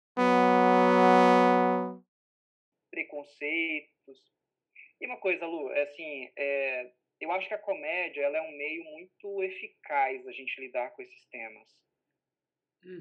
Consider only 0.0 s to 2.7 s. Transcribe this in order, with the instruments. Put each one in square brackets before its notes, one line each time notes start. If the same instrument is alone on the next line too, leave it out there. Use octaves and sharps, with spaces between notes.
[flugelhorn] F#3 [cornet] B3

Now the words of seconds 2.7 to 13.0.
preconceitos. E uma coisa, Lu, é assim, é, eu acho que a comédia ela é um meio muito eficaz da gente lidar com esses temas. Uhum.